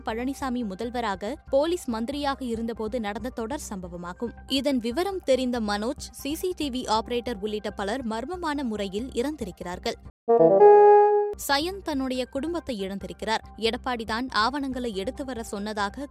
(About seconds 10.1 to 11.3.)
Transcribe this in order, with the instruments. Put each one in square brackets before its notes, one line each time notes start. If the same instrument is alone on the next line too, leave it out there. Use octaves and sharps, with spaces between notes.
[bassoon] A#3
E3
G3
G#4